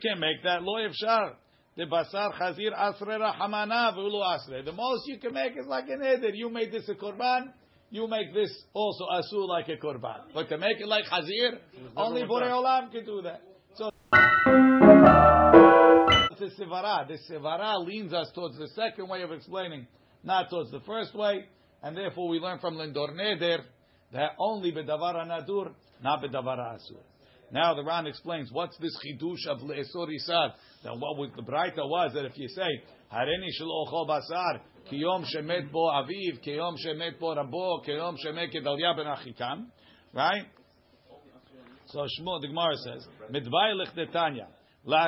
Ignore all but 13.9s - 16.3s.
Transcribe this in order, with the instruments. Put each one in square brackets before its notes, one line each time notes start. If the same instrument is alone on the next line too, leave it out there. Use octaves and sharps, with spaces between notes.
[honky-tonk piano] E6 F#6 A#6 B6
C4
F3 G#3 C#4 D#5
D#2 D5 F#5 E6
E4 A#4 B4 C#5 G5
E6 B6 F#7